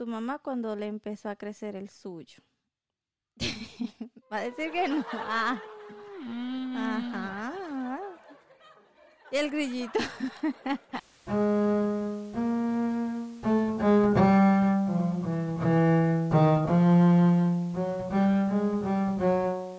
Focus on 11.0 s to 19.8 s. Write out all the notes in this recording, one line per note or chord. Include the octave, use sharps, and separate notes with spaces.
G#3
A#3
A3
G#3
G3
F3
E3
E3
D#3
F3
F#3
G3
G#3
G3
F#3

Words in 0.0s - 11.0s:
mamá cuando le empezó a crecer el suyo. Va a decir que no. Ah. Ajá. Y el grillito.